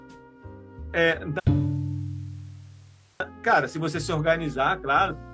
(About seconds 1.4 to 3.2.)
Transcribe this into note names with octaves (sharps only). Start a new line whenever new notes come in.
G2 C#3 D4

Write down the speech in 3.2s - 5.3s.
cara, se você se organizar, claro,